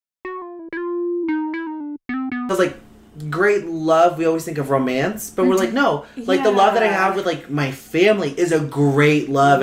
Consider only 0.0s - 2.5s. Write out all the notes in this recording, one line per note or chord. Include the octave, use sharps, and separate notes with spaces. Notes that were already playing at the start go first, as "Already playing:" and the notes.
F#4
F4
E4
E4
F4
E4
D#4
E4
D#4
D4
B3
C4
B3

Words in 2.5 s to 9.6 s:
was like, great love. We always think of romance, but we're like, mm-hmm. no, like the love that I have with like my family is a great love,